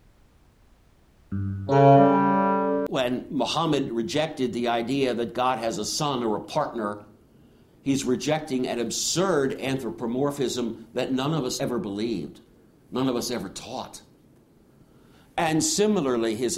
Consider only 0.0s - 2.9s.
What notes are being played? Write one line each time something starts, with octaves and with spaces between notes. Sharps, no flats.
G2
C#3 C#4 A4
G3